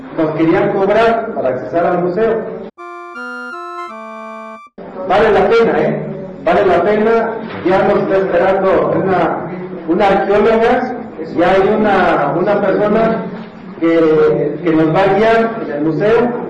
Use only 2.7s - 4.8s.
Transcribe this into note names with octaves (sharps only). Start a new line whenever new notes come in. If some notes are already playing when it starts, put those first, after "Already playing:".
F4 D6
B3 F6
F4 E6
C6
A3 D6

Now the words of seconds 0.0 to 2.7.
nos querían cobrar para accesar al museo.